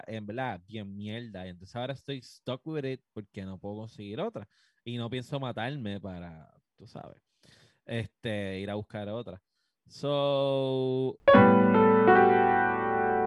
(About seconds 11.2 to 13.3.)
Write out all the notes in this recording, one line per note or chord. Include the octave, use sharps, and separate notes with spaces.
C#5
A2 G3 B3 B4
A4
F#4
G4